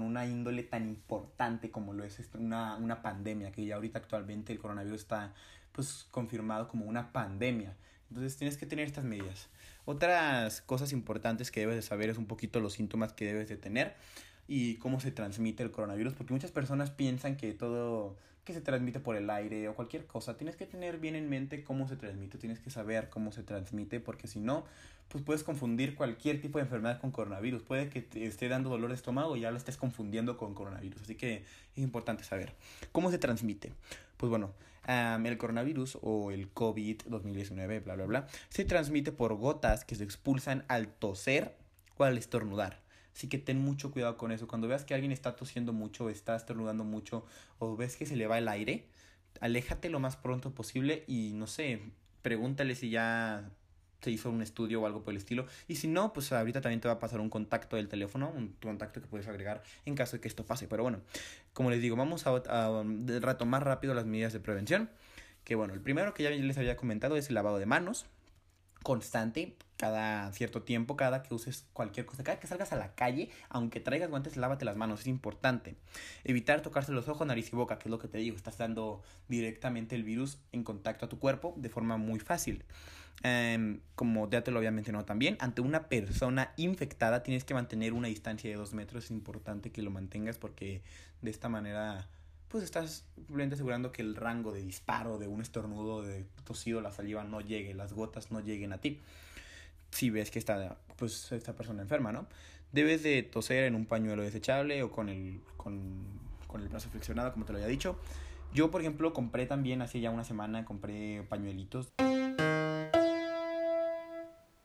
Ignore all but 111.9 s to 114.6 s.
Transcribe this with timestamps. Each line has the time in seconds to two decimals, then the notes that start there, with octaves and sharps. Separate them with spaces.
111.99 C4
112.38 D#3
112.94 E4